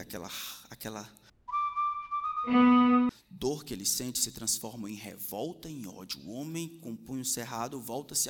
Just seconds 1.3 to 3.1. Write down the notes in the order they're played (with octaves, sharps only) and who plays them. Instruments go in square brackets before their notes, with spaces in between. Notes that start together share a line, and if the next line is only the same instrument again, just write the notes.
[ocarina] B5
D6
D6
D6
D#6
D#6
[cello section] B3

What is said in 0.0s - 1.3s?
aquela, aquela